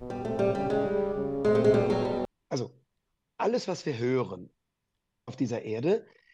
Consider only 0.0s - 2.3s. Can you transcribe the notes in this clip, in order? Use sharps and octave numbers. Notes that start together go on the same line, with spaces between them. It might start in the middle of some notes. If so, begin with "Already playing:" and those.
Already playing: B2
G3
C3 A3
G3
C#3 G3
G#3
G3
C#3
C3 G#3
A3
G#3
B2 G3
F#3
G3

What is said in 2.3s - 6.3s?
also alles, was wir hören auf dieser Erde,